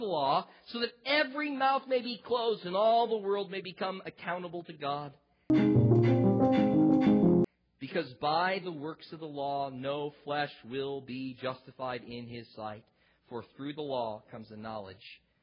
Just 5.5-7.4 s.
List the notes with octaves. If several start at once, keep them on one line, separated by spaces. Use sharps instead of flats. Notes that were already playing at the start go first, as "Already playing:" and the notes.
Already playing: C3 D#4
G#3
A#2
F4
C4
G3
C4
G#3
D#3
C4
G#3
F3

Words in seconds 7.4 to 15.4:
Because by the works of the law, no flesh will be justified in his sight. For through the law comes the knowledge